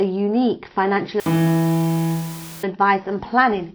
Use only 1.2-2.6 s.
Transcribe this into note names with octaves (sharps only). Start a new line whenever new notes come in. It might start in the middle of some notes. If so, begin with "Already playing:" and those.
E3